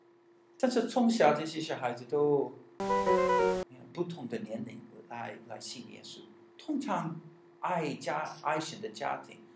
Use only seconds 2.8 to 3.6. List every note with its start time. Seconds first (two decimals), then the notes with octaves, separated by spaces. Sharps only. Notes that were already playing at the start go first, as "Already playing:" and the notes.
Already playing: G3
2.90 B4
3.06 F#3 B4
3.17 C5
3.29 B4
3.39 F#3 A#4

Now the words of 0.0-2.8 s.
但是从小这些小孩子都